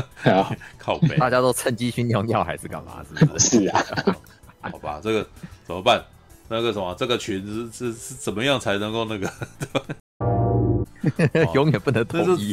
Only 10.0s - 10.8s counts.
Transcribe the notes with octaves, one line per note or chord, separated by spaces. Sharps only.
B1 E2 G2 A#2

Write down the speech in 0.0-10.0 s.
靠北，大家都趁机去尿尿还是干嘛？是不是？是啊，好吧，这个怎么办？那个什么，这个裙子是是怎么样才能够那个？